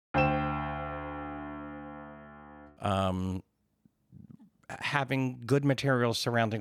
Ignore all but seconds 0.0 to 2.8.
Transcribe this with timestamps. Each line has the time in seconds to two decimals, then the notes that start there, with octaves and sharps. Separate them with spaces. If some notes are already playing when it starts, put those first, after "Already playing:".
0.14 D2 C5 G5 E7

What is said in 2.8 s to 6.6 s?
um, having good material surrounding